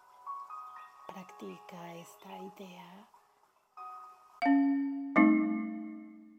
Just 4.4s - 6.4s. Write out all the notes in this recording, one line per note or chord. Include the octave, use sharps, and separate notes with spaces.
C#4 F5
G3 A3 C4 D#4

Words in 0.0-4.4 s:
Practica esta idea